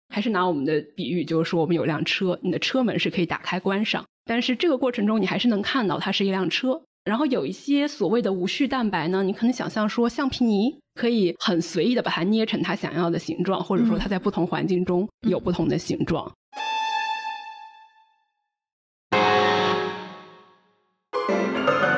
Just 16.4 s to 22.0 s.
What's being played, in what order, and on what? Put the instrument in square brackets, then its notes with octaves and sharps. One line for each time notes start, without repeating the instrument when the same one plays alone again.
[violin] G#5 A5
[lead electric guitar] G#2 F#3 [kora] G#3 C5 F#5
[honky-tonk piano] G#4 B4 C6 D6
G3 A3 C4 D4 F4
C3
G#1 C#2 F6 F7
D3 B4 C5 D5 D#6 E6
G1 F3 D5 F#5 F#6 G6